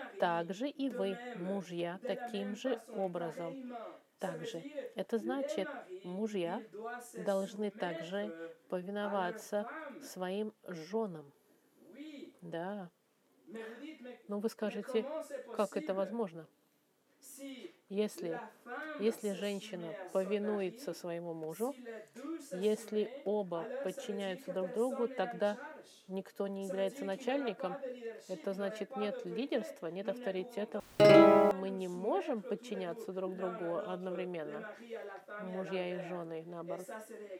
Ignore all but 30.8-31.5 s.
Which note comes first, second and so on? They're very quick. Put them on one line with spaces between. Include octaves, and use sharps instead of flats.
G#3 G#4 G3 E4